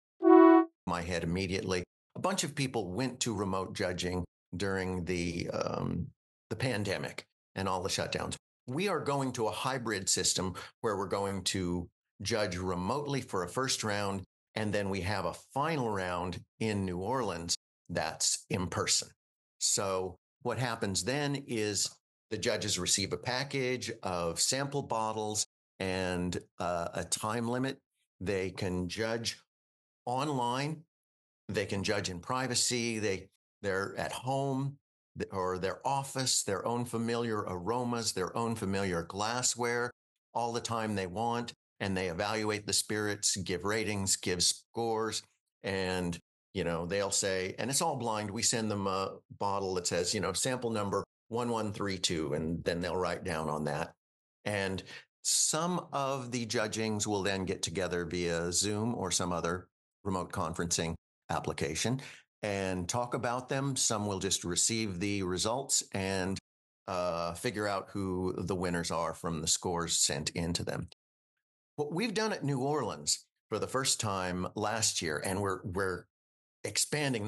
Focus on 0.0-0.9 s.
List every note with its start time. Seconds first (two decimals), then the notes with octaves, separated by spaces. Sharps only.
0.23 E4 F#4